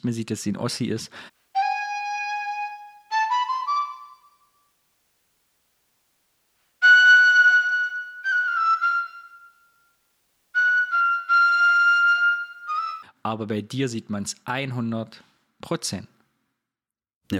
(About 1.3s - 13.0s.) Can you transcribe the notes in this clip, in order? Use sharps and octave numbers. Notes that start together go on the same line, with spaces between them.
G5
G#5
A5
B5
C6
D6
F#6
G6
F#6
F6
E6
F6
F#6
F6
F6
D#6
E6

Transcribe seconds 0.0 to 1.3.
mehr sieht, dass sie ein Ossi ist.